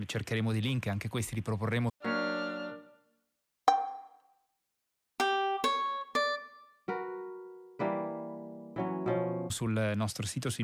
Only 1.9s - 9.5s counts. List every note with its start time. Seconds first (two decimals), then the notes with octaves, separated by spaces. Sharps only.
2.04 F#3 A#3 C#4 D4 C#5 F6
3.68 G5
5.20 G4
5.64 C#5
6.15 D5
6.88 F#4 A#4 B4
7.79 E3 G3 A#3 B4
8.76 E3 F#3 C#4
9.06 B2 F3 C#4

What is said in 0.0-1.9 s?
cercheremo dei link, anche questi li proporremo